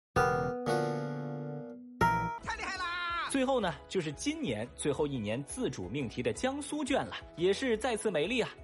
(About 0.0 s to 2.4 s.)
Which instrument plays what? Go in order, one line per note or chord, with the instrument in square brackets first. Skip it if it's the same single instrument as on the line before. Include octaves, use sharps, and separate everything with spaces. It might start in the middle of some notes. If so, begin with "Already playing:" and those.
[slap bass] E1 C#3 [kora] B3 [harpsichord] G4 A#4
[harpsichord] A#2 F3 F#4 [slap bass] D3
[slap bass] A#1 E3 [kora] A#4 [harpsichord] E5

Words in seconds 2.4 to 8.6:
太厉害啦！最后呢，就是今年最后一年自主命题的江苏卷了，也是再次美丽啊！